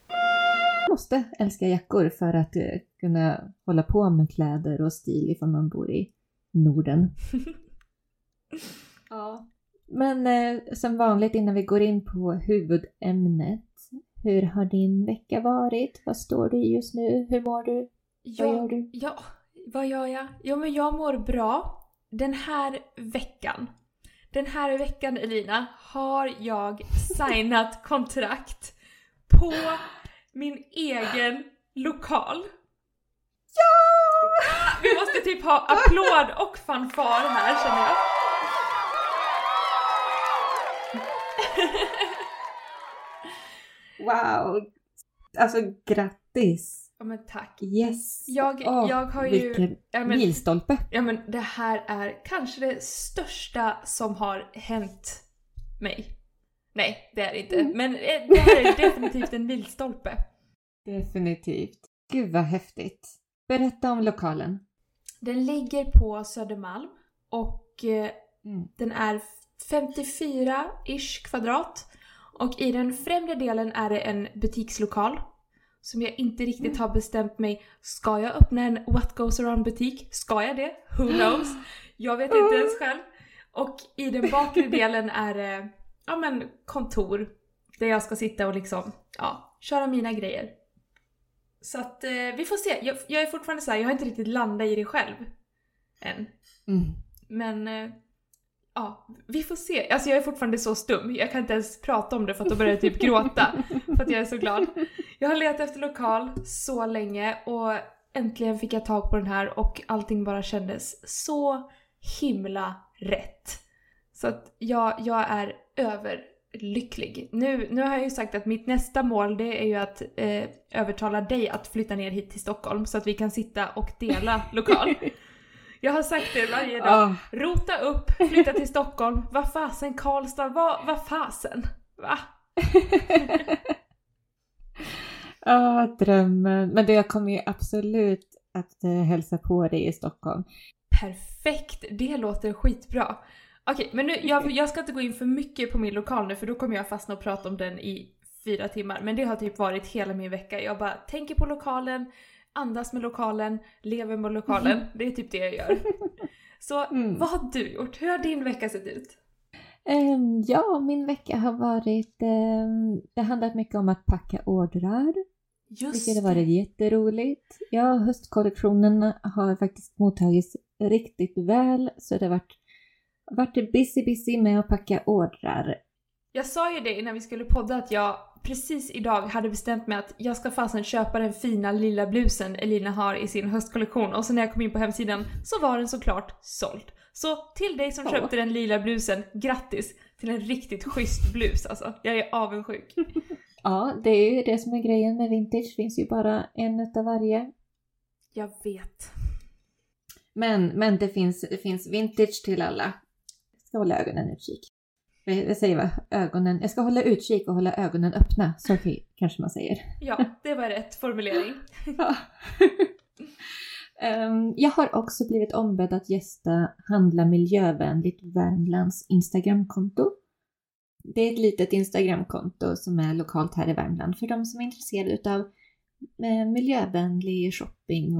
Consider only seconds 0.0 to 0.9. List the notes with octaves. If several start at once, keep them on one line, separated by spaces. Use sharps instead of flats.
F5